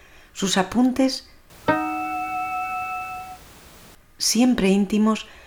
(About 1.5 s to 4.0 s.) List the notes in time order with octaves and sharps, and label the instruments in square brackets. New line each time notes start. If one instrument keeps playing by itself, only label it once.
[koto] D#4 [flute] F#5 [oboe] E6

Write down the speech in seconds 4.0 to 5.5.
siempre íntimos,